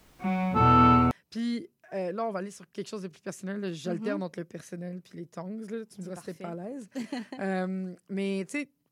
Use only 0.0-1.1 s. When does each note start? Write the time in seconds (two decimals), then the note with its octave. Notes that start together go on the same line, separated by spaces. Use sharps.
0.20 F#3
0.55 E2 B2 A4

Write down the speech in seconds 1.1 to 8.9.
Puis euh, là, on va aller sur quelque chose de plus personnel. J'alterne Mhm. entre le personnel puis les tongs. Là. Tu me diras si pas à l'aise. Euh, mais tu sais,